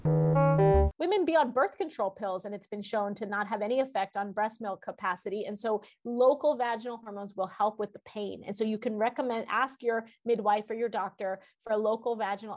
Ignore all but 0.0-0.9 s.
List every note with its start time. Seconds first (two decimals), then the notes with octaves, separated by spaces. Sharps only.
0.05 E2 D#3
0.35 C#4
0.58 G3
0.74 D2